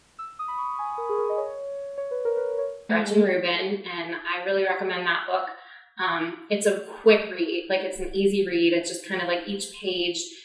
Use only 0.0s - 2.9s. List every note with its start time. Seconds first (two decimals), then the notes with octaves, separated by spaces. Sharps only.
0.19 E6
0.39 D#6
0.48 B5
0.58 C#6
0.79 G#5
0.98 A#4
1.09 G#4
1.18 A#4
1.29 D#5
1.38 C#5
1.98 C#5
2.11 B4
2.25 A#4
2.37 B4
2.59 C#5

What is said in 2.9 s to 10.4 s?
Gretchen Rubin and I really recommend that book. Um, it's a quick read like it's an easy read. It's just kind of like each page